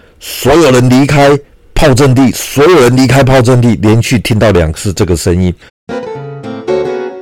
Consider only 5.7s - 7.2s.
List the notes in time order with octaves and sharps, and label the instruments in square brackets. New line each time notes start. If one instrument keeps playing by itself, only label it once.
[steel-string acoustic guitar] A#3 C4 F4 B4
A4 B4
C#3
A2 A3 A#3 C4
D2 A#3 F#4 A4 C5 C#5
A#3 B3 C#4 F#4 G#4